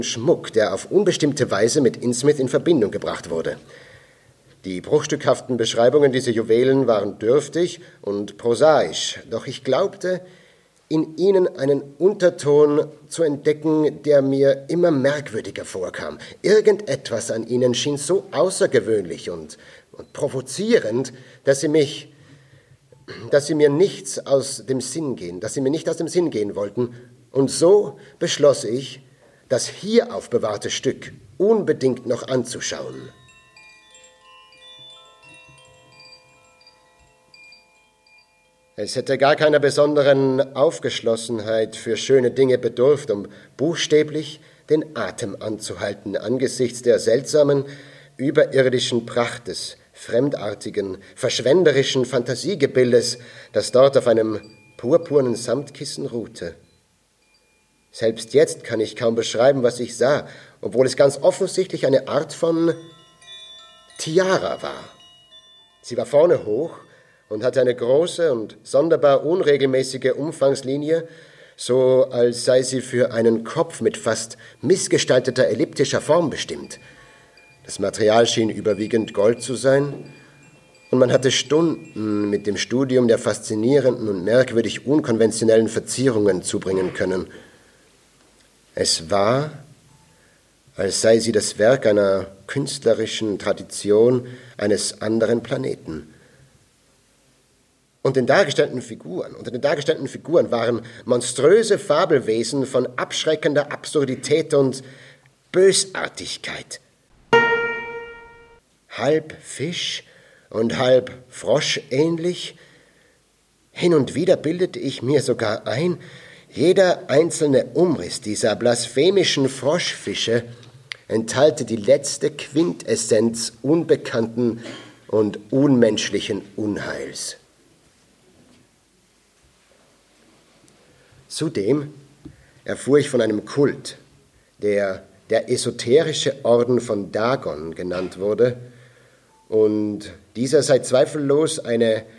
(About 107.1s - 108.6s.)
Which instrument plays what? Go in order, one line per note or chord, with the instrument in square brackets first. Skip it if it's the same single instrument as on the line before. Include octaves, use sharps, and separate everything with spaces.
[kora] A#4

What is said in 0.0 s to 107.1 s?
Schmuck, der auf unbestimmte Weise mit Innsmouth in Verbindung gebracht wurde. Die bruchstückhaften Beschreibungen dieser Juwelen waren dürftig und prosaisch, doch ich glaubte, in ihnen einen Unterton zu entdecken, der mir immer merkwürdiger vorkam. Irgendetwas an ihnen schien so außergewöhnlich und, und provozierend, dass sie mich dass sie mir nichts aus dem Sinn gehen, dass sie mir nicht aus dem Sinn gehen wollten. Und so beschloss ich, das hier aufbewahrte Stück unbedingt noch anzuschauen. Es hätte gar keiner besonderen Aufgeschlossenheit für schöne Dinge bedurft, um buchstäblich den Atem anzuhalten angesichts der seltsamen, überirdischen Pracht des fremdartigen, verschwenderischen Fantasiegebildes, das dort auf einem purpurnen Samtkissen ruhte. Selbst jetzt kann ich kaum beschreiben, was ich sah, obwohl es ganz offensichtlich eine Art von Tiara war. Sie war vorne hoch und hatte eine große und sonderbar unregelmäßige Umfangslinie, so als sei sie für einen Kopf mit fast missgestalteter elliptischer Form bestimmt– das Material schien überwiegend Gold zu sein, und man hatte Stunden mit dem Studium der faszinierenden und merkwürdig unkonventionellen Verzierungen zubringen können. Es war, als sei sie das Werk einer künstlerischen Tradition eines anderen Planeten. Und den dargestellten Figuren, unter den dargestellten Figuren waren monströse Fabelwesen von abschreckender Absurdität und Bösartigkeit